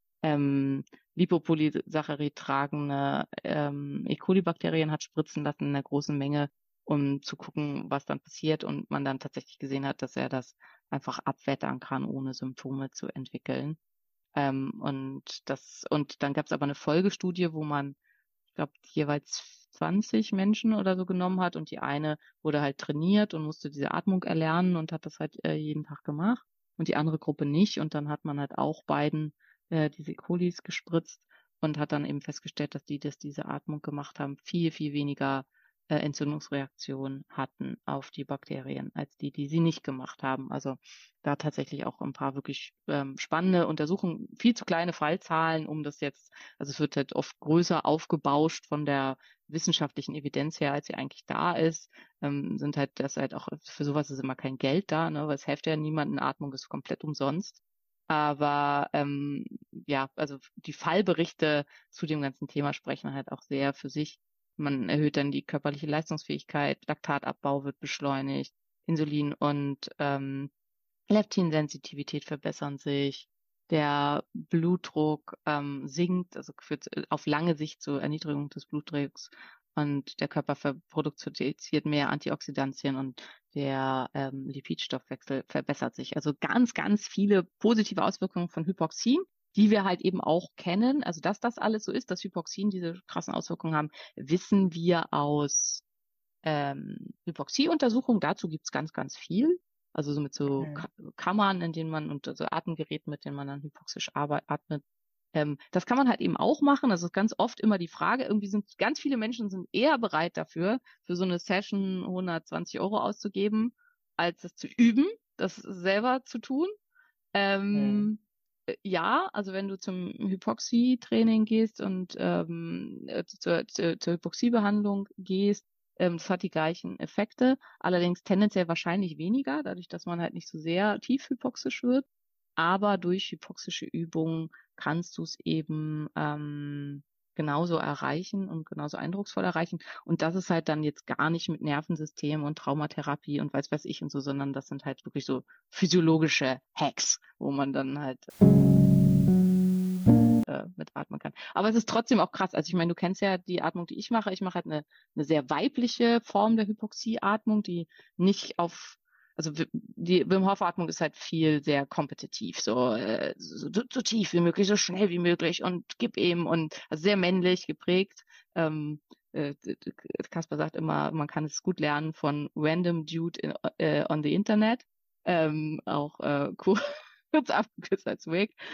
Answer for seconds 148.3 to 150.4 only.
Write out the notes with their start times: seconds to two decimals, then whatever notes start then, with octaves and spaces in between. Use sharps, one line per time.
148.41 D1 C#3 F#3 G#3
149.28 F#3
150.06 A#2 A#3 C#4 D4